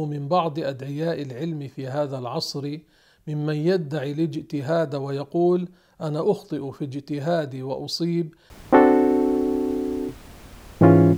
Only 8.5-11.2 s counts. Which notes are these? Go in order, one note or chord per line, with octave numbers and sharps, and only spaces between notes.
C4 D4 F#4 A4
G#2 E3 G#3 C#4 F4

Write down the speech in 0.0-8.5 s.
من بعض أدعياء العلم في هذا العصر ممن يدعي الاجتهاد ويقول أنا أخطئ في اجتهادي وأصيب